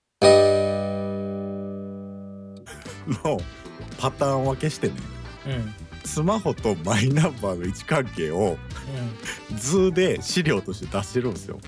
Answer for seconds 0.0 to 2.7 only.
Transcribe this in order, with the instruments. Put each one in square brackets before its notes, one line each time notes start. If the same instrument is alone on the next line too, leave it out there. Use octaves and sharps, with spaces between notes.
[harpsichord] G2 G3 D#5